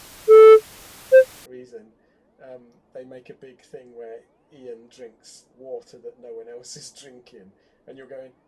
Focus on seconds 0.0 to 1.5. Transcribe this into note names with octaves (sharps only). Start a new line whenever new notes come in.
A4
C5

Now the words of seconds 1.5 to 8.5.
reason um, they make a big thing where Ian drinks water that no one else is drinking, and you're going,